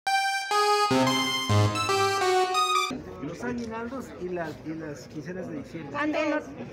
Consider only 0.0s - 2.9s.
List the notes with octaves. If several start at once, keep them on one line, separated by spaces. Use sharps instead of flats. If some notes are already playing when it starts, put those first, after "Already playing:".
G5
G#4
C3
C6
G#2
E6
G4
F#4
D#6
D6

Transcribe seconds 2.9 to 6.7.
Los aguinaldos y las, y las quincenas de diciembre.